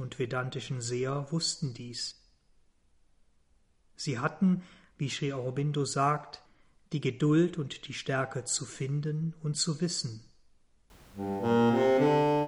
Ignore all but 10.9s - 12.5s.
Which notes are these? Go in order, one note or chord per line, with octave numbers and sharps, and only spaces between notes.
G2
A#2
C3
D3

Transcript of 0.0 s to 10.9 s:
und vedantischen Seher wussten dies. Sie hatten, wie Sri Aurobindo sagt, die Geduld und die Stärke zu finden und zu wissen.